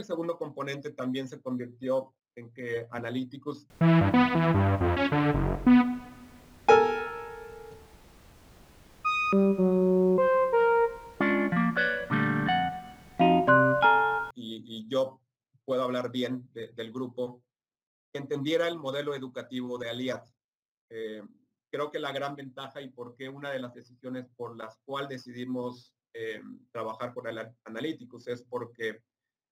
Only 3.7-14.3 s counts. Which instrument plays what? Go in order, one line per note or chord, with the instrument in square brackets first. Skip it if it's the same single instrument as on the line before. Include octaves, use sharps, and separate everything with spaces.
[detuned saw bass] E3
G2
B3
E3
G2
F2
C#4
D3
F#1
B3
[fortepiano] A4 A#4 G#5
[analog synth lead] D#6
G3
F#3
C5
A#4
[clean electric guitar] G#3 C#4 D4 F4 D5
F3 A#3
B4 C#5 D5
A#2 D3 G3 A3
F2 F#5
[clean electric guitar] F2 D#4 [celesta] F#4 F5
[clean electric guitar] C3 [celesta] D5 C6 F#6
[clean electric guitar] A4 G#5 [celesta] A#5 F6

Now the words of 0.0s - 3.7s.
segundo componente también se convirtió en que analíticos,